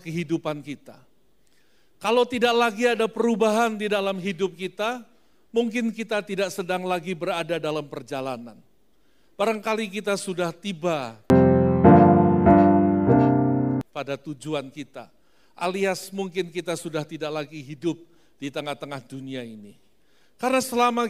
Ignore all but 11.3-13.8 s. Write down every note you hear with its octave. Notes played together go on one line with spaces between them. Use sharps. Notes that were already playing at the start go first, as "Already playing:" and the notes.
Already playing: F2 C3 G3 C4
G2 D3 F3 A#3 D4
G2 F3 D4
C3 A#3 D4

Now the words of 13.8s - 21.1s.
pada tujuan kita, alias mungkin kita sudah tidak lagi hidup di tengah-tengah dunia ini. Karena selama